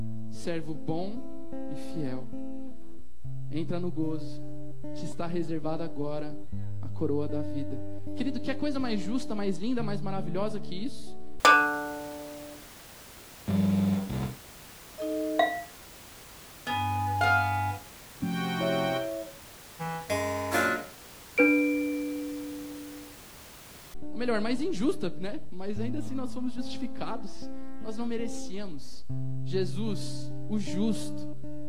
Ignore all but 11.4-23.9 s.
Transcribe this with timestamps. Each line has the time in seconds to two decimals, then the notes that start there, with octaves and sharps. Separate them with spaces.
11.45 D3
13.48 G2 F3 G3
14.09 D#1 C2
14.98 D#4 A4 D#5
15.39 F5
16.67 G2 B3 G#5
17.21 B3 F5
18.22 C3 F3 A3 C#4 F#4 G5
18.59 E4 C#5 E5
19.80 E3
20.10 F#2 G#3
20.52 A#2 F#3 D4 F4
21.38 D4 B4 D7